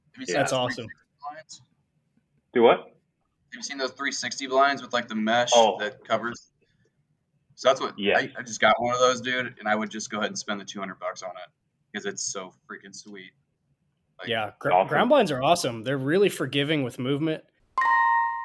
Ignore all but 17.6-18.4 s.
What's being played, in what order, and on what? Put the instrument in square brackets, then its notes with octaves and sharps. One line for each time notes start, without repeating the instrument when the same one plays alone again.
[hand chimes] C6
A#6
A#5